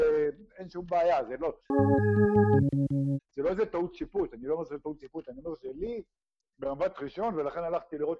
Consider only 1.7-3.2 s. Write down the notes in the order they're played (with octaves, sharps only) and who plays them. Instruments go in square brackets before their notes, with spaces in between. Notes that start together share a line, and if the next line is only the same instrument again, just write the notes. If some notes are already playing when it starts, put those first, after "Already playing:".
Already playing: [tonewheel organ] C#4 G#4
G#2
G#2
G#3
G#2
C#3
C#3
C#3